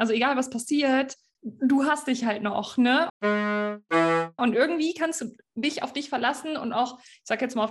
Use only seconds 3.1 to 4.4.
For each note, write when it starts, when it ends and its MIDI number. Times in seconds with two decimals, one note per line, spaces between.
3.23 3.71 56
3.91 4.20 52